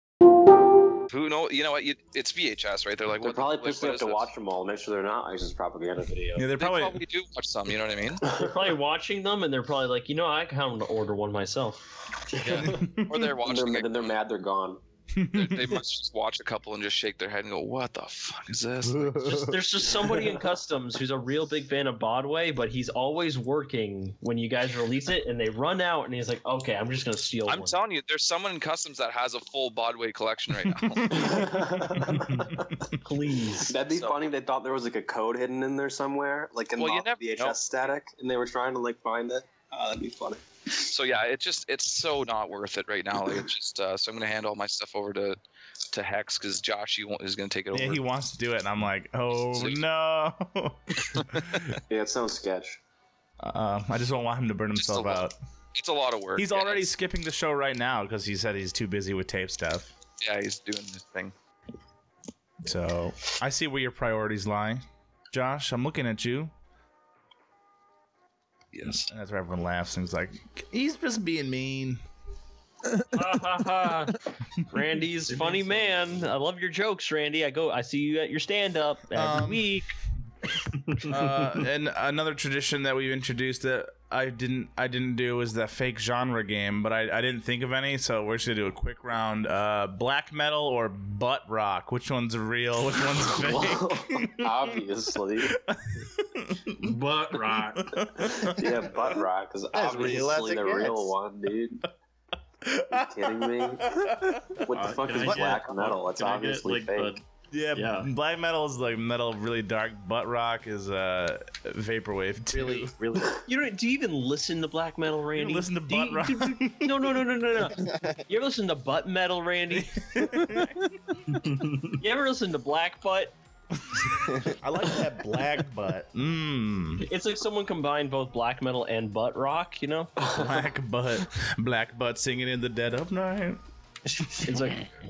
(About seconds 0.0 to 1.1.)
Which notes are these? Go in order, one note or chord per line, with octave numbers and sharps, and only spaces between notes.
F4
G4